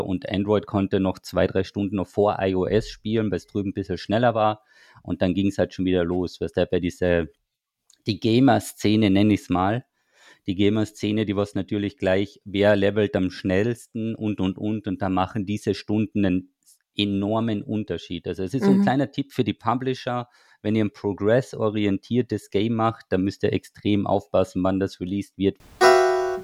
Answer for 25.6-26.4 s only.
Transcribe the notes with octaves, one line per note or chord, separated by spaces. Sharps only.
F#4 G4 B4 E5 F5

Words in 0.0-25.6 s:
Und Android konnte noch zwei, drei Stunden noch vor iOS spielen, weil es drüben ein bisschen schneller war. Und dann ging es halt schon wieder los. Weißt du, bei diese, die Gamer-Szene nenne ich es mal, die Gamer-Szene, die was natürlich gleich, wer levelt am schnellsten und, und, und, und da machen diese Stunden einen enormen Unterschied. Also es ist mhm. so ein mhm. kleiner Tipp für die Publisher, wenn ihr ein progress-orientiertes Game macht, dann müsst ihr extrem aufpassen, wann das released wird,